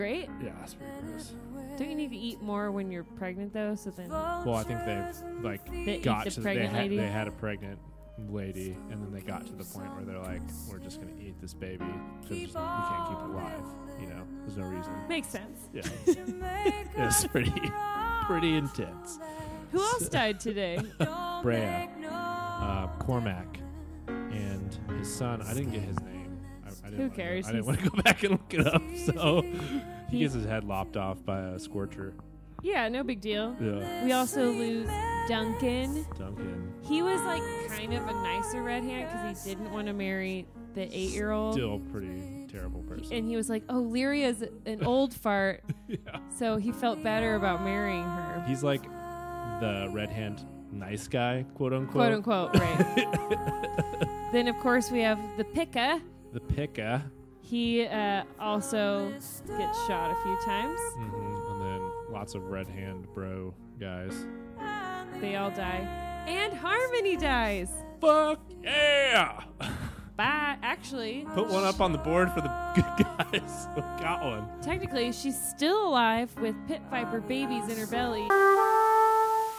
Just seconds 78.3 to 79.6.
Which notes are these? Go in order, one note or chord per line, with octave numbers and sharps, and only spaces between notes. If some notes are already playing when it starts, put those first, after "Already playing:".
Already playing: G4
A4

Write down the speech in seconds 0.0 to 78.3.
Great. Yeah, that's pretty gross. Don't you need to eat more when you're pregnant though? So then Well, I think they've like they got the to they, had, they had a pregnant lady and then they got to the point where they're like we're just going to eat this baby because we can't keep it alive, you know. There's no reason. Makes sense. Yeah. it's pretty pretty intense. Who else died today? Brea, uh, Cormac, and his son. I didn't get his name. I, I didn't Who wanna go- cares? I didn't want to go back and look it up. So he He- gets his head lopped off by a scorcher. Yeah, no big deal. Yeah. We also lose Duncan. Duncan. He was like kind of a nicer red hand because he didn't want to marry the eight-year-old. Still pretty terrible person. and he was like, "Oh, Lyria's an old fart," yeah. so he felt better about marrying her, He's like the red hand nice guy, quote unquote. quote unquote. Right. then of course we have the Pika. The picka. He uh, also gets shot a few times. hmm then lots of red hand bro guys. They all die, and Harmony dies. Fuck yeah! Bye. Actually, Put one up on the board for the good guys. Got one. technically, she's still alive with pit viper babies in her belly.